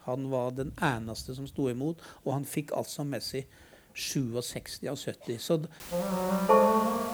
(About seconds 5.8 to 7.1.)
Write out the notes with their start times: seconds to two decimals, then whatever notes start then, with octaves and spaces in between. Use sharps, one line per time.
5.91 F3
6.02 G3
6.11 F#3
6.30 G3
6.49 G#3 A4 C5 E5 A5 C#6
6.68 A3
6.87 A#3